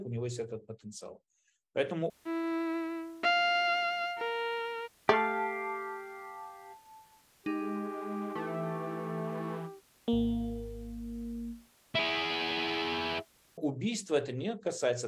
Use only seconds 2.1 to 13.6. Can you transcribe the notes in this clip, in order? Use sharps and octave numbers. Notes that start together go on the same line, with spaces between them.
E4
F5
A#4
A3 G4 F5 A5
G#3 D#4 G4
E3 A3
G#1 A#3
E4 G#4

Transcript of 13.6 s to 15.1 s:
убийство это не касается